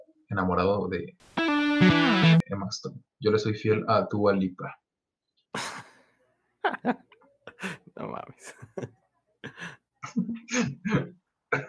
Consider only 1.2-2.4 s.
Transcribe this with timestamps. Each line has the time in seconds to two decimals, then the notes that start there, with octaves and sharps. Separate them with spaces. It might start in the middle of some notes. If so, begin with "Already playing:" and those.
1.39 E4
1.48 D4
1.81 F#3
1.90 E3
2.13 F#3
2.23 E3 A3